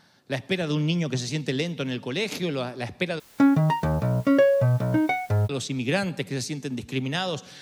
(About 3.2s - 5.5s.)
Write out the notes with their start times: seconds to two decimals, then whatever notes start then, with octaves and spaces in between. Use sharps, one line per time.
3.40 C#4
3.56 D#3
3.70 A#5
3.83 D#2
4.02 B1
4.27 C#4
4.39 C#5
4.61 B2
4.80 B1
4.94 D#4
5.09 F#5
5.30 G#2